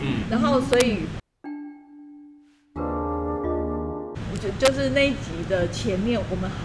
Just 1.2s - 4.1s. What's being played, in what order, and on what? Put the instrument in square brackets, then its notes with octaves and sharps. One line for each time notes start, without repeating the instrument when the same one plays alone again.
[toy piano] D4 D#4 G5
[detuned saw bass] D#2 [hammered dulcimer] C#3 A#3 C4 [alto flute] D4 [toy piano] F4 A#4 B4
[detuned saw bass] D#2 [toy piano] F4 D#5